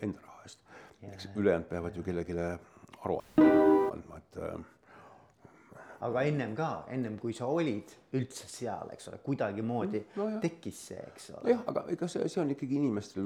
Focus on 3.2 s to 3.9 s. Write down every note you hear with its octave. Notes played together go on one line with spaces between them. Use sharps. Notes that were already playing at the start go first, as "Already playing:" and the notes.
D#4 G4 B4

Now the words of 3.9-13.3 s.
andma, et äh, aga ennem ka, ennem kui sa olid üldse seal, eks ole, kuidagimoodi no, tekkis see, eks ole. jah, aga ega see, see on ikkagi inimestele